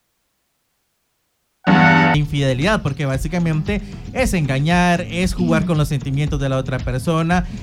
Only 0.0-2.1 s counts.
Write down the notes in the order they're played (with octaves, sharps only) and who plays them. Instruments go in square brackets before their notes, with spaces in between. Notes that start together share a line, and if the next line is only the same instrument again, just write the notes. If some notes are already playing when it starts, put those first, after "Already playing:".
[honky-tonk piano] E2 G2 [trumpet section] F#5